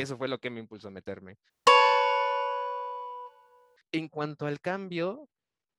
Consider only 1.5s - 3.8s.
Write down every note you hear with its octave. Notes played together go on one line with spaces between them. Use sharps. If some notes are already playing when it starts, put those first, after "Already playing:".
B4 C#5 A5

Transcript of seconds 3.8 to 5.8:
En cuanto al cambio,